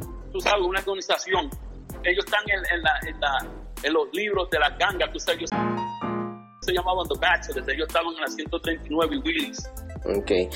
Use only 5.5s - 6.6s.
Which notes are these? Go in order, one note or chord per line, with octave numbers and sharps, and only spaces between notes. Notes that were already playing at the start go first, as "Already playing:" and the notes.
A#2 F3 G#3 G#5
A#5
A#2 F3 G#3 D6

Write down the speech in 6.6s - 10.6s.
se llamaban The Bachelors, ellos estaban en la 139 Willis. Ok,